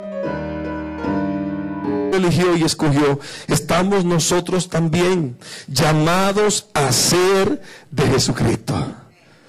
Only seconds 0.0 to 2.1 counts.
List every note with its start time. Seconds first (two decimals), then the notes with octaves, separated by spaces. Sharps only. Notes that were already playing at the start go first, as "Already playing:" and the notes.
Already playing: G3 D#5
0.12 C#5
0.23 D#2 D#3 G3 B4
0.64 B4
0.98 A#4
1.03 G2 D#3 G3 B4
1.84 G2 G3 G#4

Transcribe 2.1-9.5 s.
eligió y escogió, estamos nosotros también llamados a ser de Jesucristo.